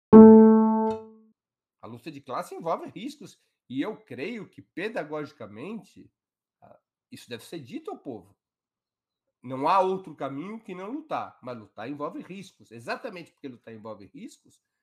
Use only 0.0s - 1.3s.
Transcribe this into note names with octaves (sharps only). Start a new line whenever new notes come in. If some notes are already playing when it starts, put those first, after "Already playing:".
A3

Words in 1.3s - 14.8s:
A luta de classe envolve riscos e eu creio que pedagogicamente isso deve ser dito ao povo. Não há outro caminho que não lutar, mas lutar envolve riscos. Exatamente porque lutar envolve riscos,